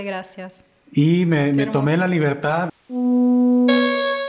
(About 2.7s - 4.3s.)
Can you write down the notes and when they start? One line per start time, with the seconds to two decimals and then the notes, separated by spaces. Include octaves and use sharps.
2.92 B3
3.69 C#5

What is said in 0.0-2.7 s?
gracias. Y me, me tomé la libertad,